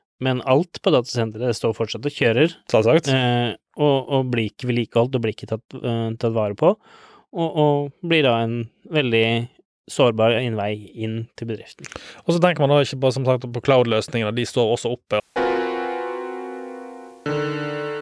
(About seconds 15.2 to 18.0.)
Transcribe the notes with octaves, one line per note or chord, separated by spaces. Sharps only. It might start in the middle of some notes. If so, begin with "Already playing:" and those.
C4 F4 F#4 A#4 B4 G#5
D3 D#3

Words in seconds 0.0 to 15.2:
men alt på datasenteret står fortsatt og kjører, Selvsagt. eh, og, og blir ikke vedlikeholdt og blir ikke tatt, uh, tatt vare på, og, og blir da en veldig sårbar innvei inn til bedriften. Og så tenker man da ikke på, som sagt, på cloud-løsningene, de står også oppe,